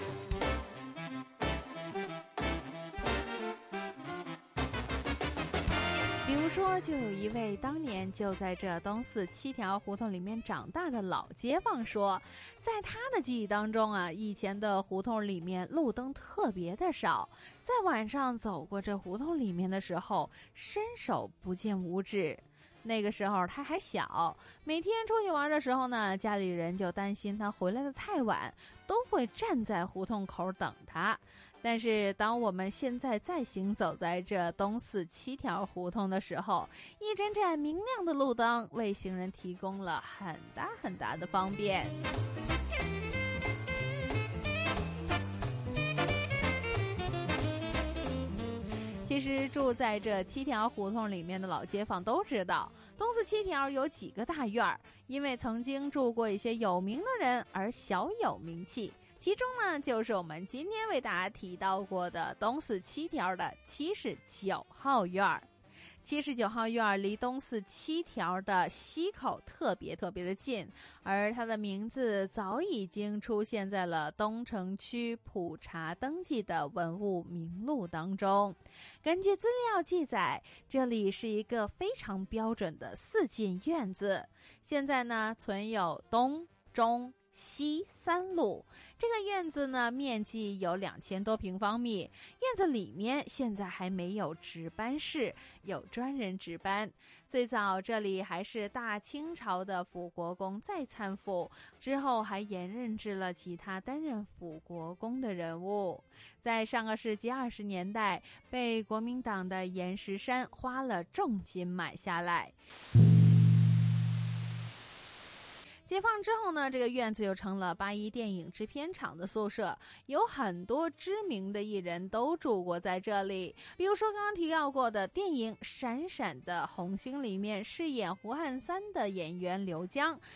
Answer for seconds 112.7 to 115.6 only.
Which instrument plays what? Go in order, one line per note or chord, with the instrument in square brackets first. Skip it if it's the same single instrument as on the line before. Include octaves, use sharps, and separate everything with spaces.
[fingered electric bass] A#2 E3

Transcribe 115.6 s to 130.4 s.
解放之后呢，这个院子又成了八一电影制片厂的宿舍，有很多知名的艺人都住过在这里。比如说刚刚提到过的电影《闪闪的红星》里面饰演胡汉三的演员刘江，